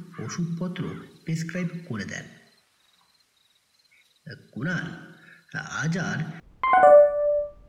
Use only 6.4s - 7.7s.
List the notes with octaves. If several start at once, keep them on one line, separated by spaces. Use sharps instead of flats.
C6
F#5
D5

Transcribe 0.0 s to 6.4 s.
ওষুধপত্র প্রেসক্রাইব করে দেন। কুণাল আজ আর